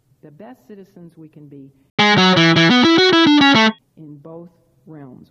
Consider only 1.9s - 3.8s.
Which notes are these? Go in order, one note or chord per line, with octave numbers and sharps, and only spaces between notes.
G#3
F#3
E3
E3
B3
E4
F#4
E4
D4
C#4
A3